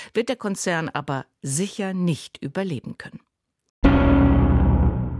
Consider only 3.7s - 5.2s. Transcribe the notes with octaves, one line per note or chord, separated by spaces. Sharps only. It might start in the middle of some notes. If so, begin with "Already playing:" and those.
D#1 B1 C#4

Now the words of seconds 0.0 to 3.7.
wird der Konzern aber sicher nicht überleben können.